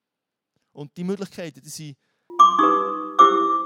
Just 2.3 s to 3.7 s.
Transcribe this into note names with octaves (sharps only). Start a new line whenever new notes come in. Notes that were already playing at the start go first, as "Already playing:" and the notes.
Already playing: F4
C6 D6
D#4 G4 B4 C#6 D#6
E4 G4 C5 D6 E6